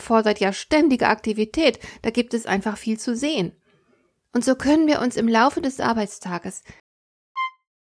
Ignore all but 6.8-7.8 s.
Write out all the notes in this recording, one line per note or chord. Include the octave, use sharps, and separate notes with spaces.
C6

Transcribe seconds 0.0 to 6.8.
fordert ja ständige Aktivität, da gibt es einfach viel zu sehen. Und so können wir uns im Laufe des Arbeitstages